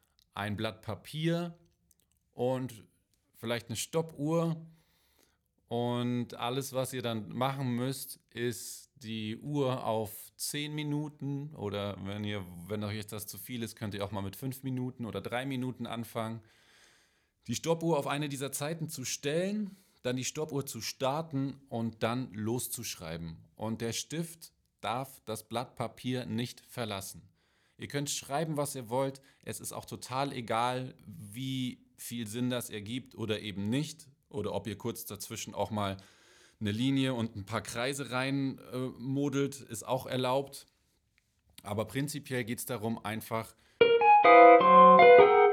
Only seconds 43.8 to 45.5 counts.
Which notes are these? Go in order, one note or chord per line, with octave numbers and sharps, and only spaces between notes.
A#4
G#5
E4 B4 C5 F5 D#6
F#3 C5 C6
B4 F5
G#4 A#4 F#5 G5 E6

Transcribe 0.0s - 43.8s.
ein Blatt Papier und vielleicht eine Stoppuhr. Und alles, was ihr dann machen müsst, ist die Uhr auf 10 Minuten oder wenn ihr, wenn euch das zu viel ist, könnt ihr auch mal mit 5 Minuten oder 3 Minuten anfangen. Die Stoppuhr auf eine dieser Zeiten zu stellen, dann die Stoppuhr zu starten und dann loszuschreiben. Und der Stift darf das Blatt Papier nicht verlassen. Ihr könnt schreiben, was ihr wollt. Es ist auch total egal, wie viel Sinn das ergibt oder eben nicht. Oder ob ihr kurz dazwischen auch mal eine Linie und ein paar Kreise rein äh, ist auch erlaubt. Aber prinzipiell geht es darum, einfach